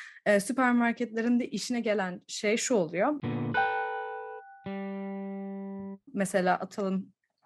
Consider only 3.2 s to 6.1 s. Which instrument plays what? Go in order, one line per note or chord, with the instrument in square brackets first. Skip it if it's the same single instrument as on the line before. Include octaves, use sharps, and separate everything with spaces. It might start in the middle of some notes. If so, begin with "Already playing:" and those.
[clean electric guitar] A#2 D3 B3
[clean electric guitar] A4 B4 [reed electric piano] G5 F#6
[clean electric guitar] G3